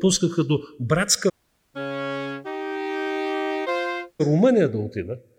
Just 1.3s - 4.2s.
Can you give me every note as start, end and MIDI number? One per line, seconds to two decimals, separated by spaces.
1.77 2.38 49
1.77 2.38 61
2.45 3.66 63
2.45 3.66 67
3.67 4.02 65
3.67 4.02 72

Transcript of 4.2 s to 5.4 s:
Румъния да отида,